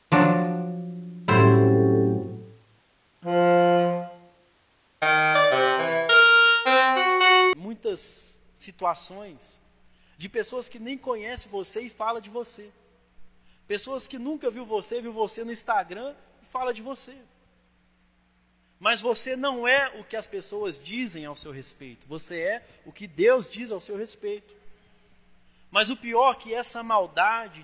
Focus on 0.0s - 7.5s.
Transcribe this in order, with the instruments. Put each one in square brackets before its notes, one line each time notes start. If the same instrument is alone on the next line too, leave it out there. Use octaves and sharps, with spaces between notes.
[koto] F3 F#3 D4
[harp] A2 F#3 C4 [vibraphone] C#4 G4 A4 [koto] E4 C5
[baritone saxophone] F3
[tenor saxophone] D#3
D5
C3
E3
A#4
C4
F#4
F#4